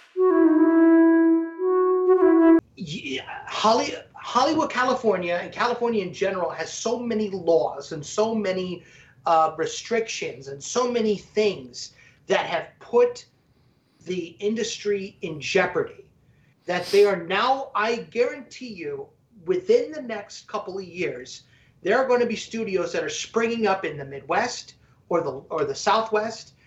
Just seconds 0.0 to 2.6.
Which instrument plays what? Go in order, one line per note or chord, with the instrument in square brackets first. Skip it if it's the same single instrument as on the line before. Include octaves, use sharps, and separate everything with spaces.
[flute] F#4
E4
D#4
E4
F#4
F#4
F#4
E4
E4